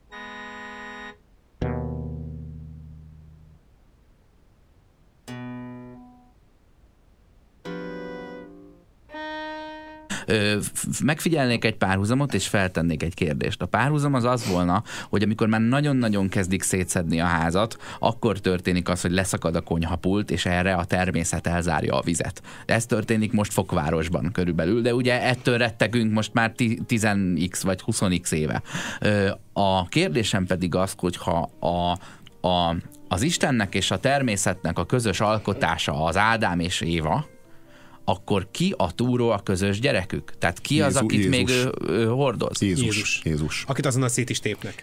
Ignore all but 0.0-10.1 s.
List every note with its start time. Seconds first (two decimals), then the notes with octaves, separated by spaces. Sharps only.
0.11 G#3 B3 A#6
1.62 D#2 B2
5.28 B2
7.65 D2 F3 F#3 B3 D4 G4 B4
9.11 D#4 D#5